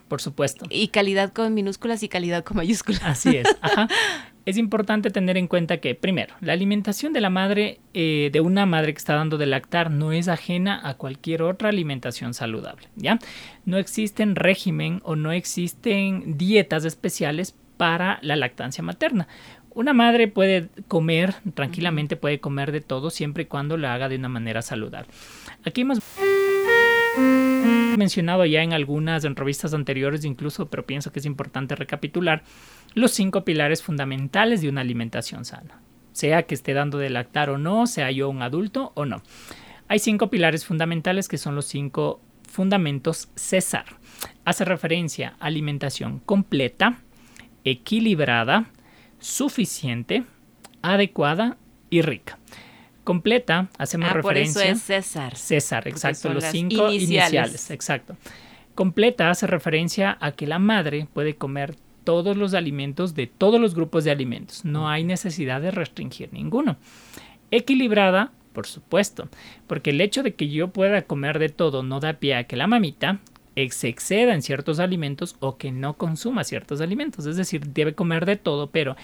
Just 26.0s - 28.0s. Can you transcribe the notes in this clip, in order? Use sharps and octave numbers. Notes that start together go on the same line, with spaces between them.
G4
A#4
C4
A#3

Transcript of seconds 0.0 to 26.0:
por supuesto. Y calidad con minúsculas y calidad con mayúsculas. Así es. Ajá. es importante tener en cuenta que, primero, la alimentación de la madre, eh, de una madre que está dando de lactar, no es ajena a cualquier otra alimentación saludable, ¿ya? No existen régimen o no existen dietas especiales para la lactancia materna. Una madre puede comer, tranquilamente puede comer de todo siempre y cuando lo haga de una manera saludable. Aquí hemos